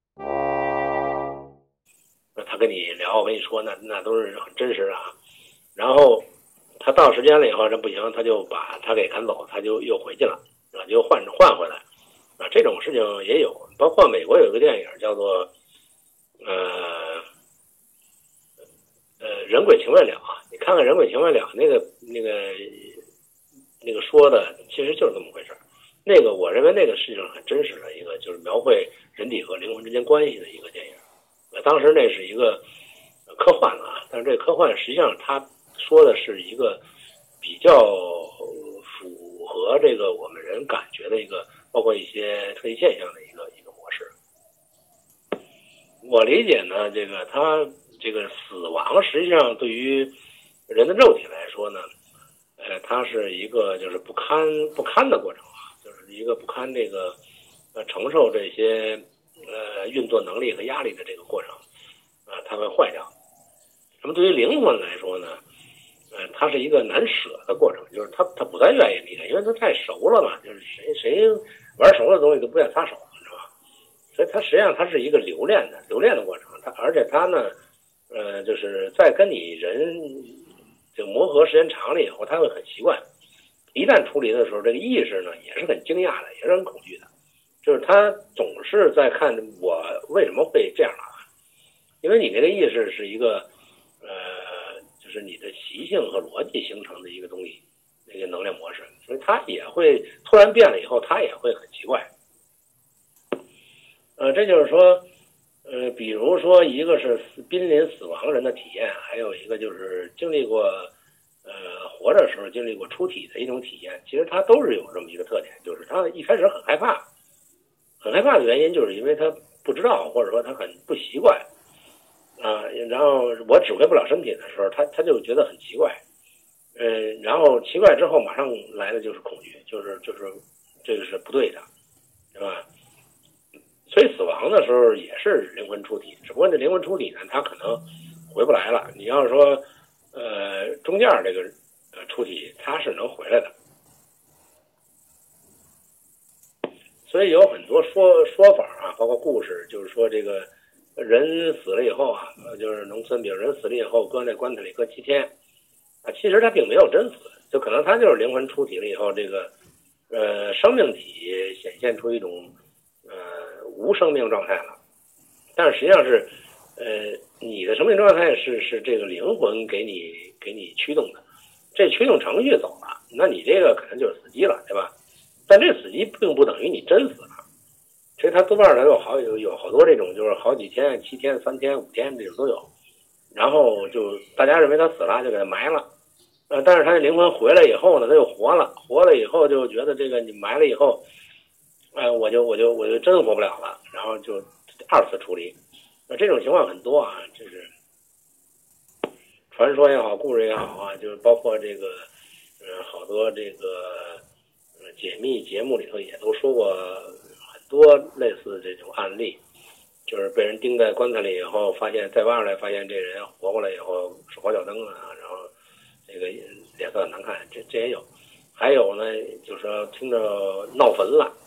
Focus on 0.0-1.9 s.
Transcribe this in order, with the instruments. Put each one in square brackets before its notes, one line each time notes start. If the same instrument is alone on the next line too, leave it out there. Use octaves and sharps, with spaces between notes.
[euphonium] C#2 [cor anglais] G4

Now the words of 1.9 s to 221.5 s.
那他跟你聊，我跟你说，那那都是很真实的啊。然后他到时间了以后，这不行，他就把他给赶走，他就又回去了，啊，就换换回来，啊，这种事情也有，包括美国有一个电影叫做呃呃人鬼情未了啊。你看看《人鬼情未了》那个、那个、那个说的，其实就是这么回事儿那个我认为那个事情很真实的一个，就是描绘人体和灵魂之间关系的一个电影。当时那是一个科幻啊，但是这科幻实际上他说的是一个比较符合这个我们人感觉的一个，包括一些特异现象的一个一个模式。我理解呢，这个他这个死亡实际上对于人的肉体来说呢，呃，它是一个就是不堪不堪的过程啊，就是一个不堪这个呃承受这些呃运作能力和压力的这个过程啊，它会坏掉。那么对于灵魂来说呢，呃，它是一个难舍的过程，就是他他不再愿意离开，因为他太熟了嘛，就是谁谁玩熟了东西都不愿撒手，是吧？所以它实际上它是一个留恋的留恋的过程，它而且它呢，呃，就是在跟你人。就磨合时间长了以后，他会很习惯。一旦出离的时候，这个意识呢也是很惊讶的，也是很恐惧的。就是他总是在看我为什么会这样啊？因为你这个意识是一个呃，就是你的习性和逻辑形成的一个东西，那个能量模式，所以他也会突然变了以后，他也会很奇怪。呃，这就是说。呃，比如说，一个是濒临死亡人的体验，还有一个就是经历过，呃，活着时候经历过出体的一种体验。其实他都是有这么一个特点，就是他一开始很害怕，很害怕的原因就是因为他不知道，或者说他很不习惯，啊，然后我指挥不了身体的时候，他他就觉得很奇怪，嗯，然后奇怪之后马上来的就是恐惧，就是就是这个是不对的，是吧？所以死亡的时候也是灵魂出体，只不过这灵魂出体呢，它可能回不来了。你要是说，呃，中间这个呃出体，它是能回来的。所以有很多说说法啊，包括故事，就是说这个人死了以后啊，就是农村，比如人死了以后搁那棺材里搁七天啊，其实他并没有真死，就可能他就是灵魂出体了以后，这个呃生命体显现出一种呃。无生命状态了，但是实际上是，呃，你的生命状态是是这个灵魂给你给你驱动的，这驱动程序走了，那你这个可能就是死机了，对吧？但这死机并不等于你真死了，其实它多半儿有好有有好多这种，就是好几天、七天、三天、五天这种都有，然后就大家认为他死了，就给他埋了，呃，但是他的灵魂回来以后呢，他又活了，活了以后就觉得这个你埋了以后。哎，我就我就我就真活不了了，然后就二次处理。那这种情况很多啊，就是传说也好，故事也好啊，就是包括这个，呃，好多这个呃解密节目里头也都说过很多类似这种案例，就是被人钉在棺材里以后，发现再挖出来，发现这人活过来以后手脚脚蹬啊，然后这个脸色很难看，这这也有。还有呢，就是说听着闹坟了。